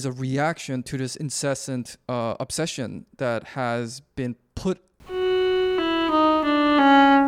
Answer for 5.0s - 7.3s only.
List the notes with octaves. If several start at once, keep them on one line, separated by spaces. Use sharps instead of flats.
F#4
E4
D#4
D4
C#4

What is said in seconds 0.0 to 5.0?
a reaction to this incessant uh, obsession that has been put